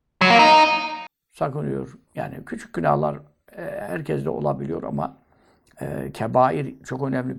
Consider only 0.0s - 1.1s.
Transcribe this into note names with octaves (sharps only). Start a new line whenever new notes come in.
F#3
A#3
D#4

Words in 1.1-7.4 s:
Sakınıyor. Yani küçük günahlar e, herkeste olabiliyor ama e, kebair çok önemli